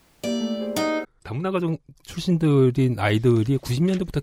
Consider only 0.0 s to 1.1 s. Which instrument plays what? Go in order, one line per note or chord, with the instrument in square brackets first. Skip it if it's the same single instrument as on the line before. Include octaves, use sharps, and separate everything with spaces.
[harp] A#3 E4 G4 [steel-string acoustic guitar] D5
[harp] A3
G#4 C5
[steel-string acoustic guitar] D#4 [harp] F#5 D#6 E6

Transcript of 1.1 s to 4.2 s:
다문화 가정 출신들인 아이들이 90년대부터